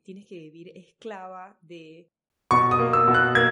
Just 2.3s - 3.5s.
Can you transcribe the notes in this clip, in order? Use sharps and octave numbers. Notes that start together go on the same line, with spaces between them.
B2 C#6
D#6
A#3
E6
B2
F#6
A#3 G#6